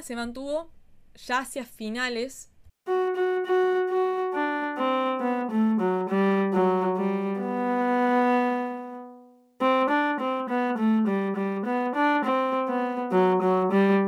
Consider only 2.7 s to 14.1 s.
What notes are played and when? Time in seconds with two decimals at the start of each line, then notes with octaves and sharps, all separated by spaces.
2.87 F#4
3.16 F#4
3.46 F#4
3.90 F#4
4.34 D4
4.78 C4
5.21 B3
5.51 A3
5.81 F#3
6.09 G3
6.53 F#3
6.97 G3
7.41 B3
9.61 C4
9.90 D4
10.20 C4
10.50 B3
10.78 A3
11.07 G3
11.36 G3
11.66 B3
11.95 D4
12.25 C4
12.69 B3
13.12 F#3
13.42 F#3
13.72 G3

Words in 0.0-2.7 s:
se mantuvo ya hacia finales,